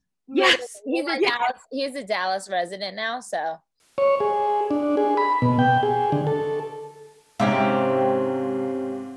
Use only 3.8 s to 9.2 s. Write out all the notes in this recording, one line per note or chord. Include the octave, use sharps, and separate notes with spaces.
C#5
G#4
D4
G#4
B5
B2
G5
G#4
D3
A4
G#2 C3 C#4 G4 E5 F5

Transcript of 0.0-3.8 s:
Yes. He's a Yes. Dallas, he's a Dallas resident now, so